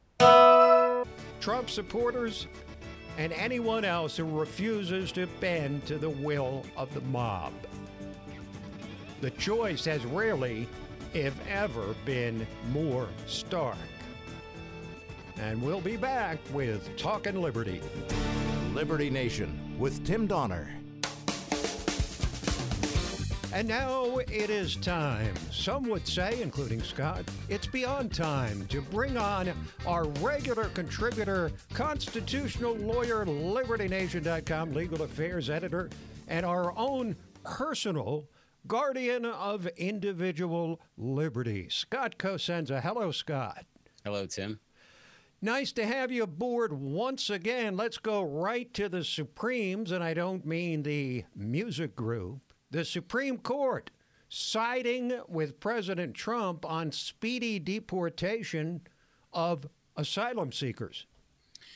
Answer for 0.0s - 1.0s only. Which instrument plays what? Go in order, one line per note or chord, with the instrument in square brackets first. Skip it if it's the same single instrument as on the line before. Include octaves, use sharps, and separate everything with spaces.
[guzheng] B3 [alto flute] E5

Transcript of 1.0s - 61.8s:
Trump supporters and anyone else who refuses to bend to the will of the mob. The choice has rarely, if ever, been more stark. And we'll be back with Talking Liberty. Liberty Nation with Tim Donner. And now it is time, some would say, including Scott, it's beyond time to bring on our regular contributor, constitutional lawyer, LibertyNation.com legal affairs editor, and our own personal guardian of individual liberty, Scott Cosenza. Hello, Scott. Hello, Tim. Nice to have you aboard once again. Let's go right to the Supremes, and I don't mean the music group. The Supreme Court siding with President Trump on speedy deportation of asylum seekers.